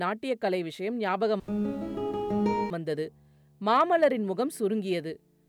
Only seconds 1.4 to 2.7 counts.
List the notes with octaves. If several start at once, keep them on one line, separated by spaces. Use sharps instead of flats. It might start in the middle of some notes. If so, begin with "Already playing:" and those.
G#3
C#4
E4
G#4
G#4
G#3
A#4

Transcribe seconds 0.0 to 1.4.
நாட்டியக்கலை விஷயம் ஞாபகம்